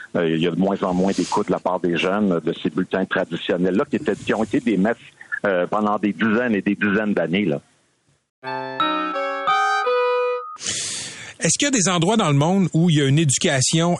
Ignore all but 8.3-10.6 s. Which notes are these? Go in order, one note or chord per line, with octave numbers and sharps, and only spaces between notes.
C3 A5
F#3 C#4 D#4 E6
C#4 G4 C#5
G#4 F#5 G5 D#6
B4